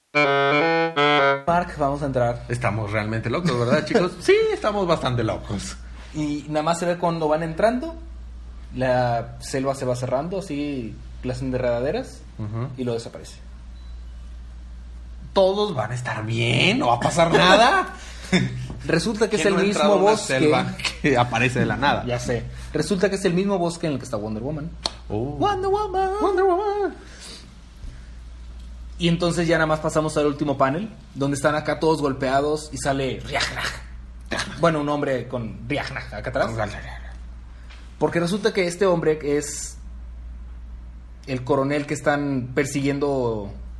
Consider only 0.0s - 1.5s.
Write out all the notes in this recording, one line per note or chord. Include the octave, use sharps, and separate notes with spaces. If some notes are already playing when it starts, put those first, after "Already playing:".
D3
C#3
D3
E3
D3
C#3